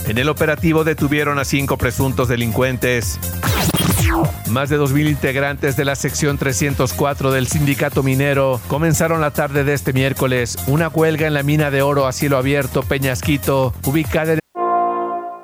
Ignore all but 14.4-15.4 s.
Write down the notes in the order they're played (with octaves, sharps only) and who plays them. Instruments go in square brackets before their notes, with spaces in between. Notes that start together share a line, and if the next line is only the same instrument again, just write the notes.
[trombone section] A#1 F4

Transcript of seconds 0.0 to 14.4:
En el operativo detuvieron a cinco presuntos delincuentes. Más de 2.000 integrantes de la sección 304 del sindicato minero comenzaron la tarde de este miércoles una huelga en la mina de oro a cielo abierto Peñasquito, ubicada en